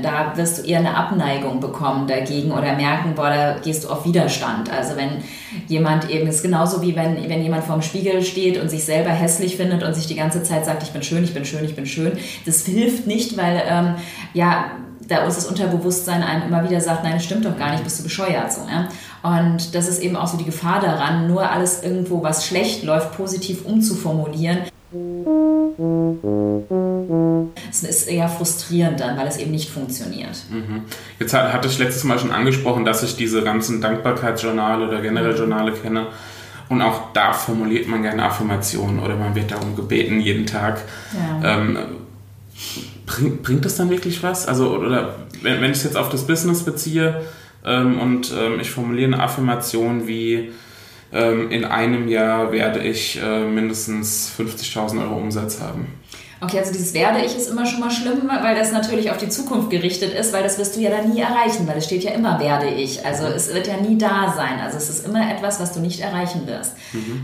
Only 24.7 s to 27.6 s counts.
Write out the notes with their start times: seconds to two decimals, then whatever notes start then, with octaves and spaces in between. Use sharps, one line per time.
24.93 F3
25.26 D#4
25.79 E3
26.24 G#2
26.70 F#3
27.09 E3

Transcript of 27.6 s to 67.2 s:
Das ist eher frustrierend dann, weil es eben nicht funktioniert. Mhm. Jetzt hatte ich letztes Mal schon angesprochen, dass ich diese ganzen Dankbarkeitsjournale oder generell mhm. Journale kenne. Und auch da formuliert man gerne Affirmationen oder man wird darum gebeten jeden Tag. Ja. Ähm, bringt, bringt das dann wirklich was? Also, oder wenn, wenn ich es jetzt auf das Business beziehe ähm, und ähm, ich formuliere eine Affirmation wie ähm, in einem Jahr werde ich äh, mindestens 50.000 Euro Umsatz haben. Okay, also dieses werde ich ist immer schon mal schlimm, weil das natürlich auf die Zukunft gerichtet ist, weil das wirst du ja dann nie erreichen, weil es steht ja immer werde ich. Also es wird ja nie da sein. Also es ist immer etwas, was du nicht erreichen wirst. Mhm.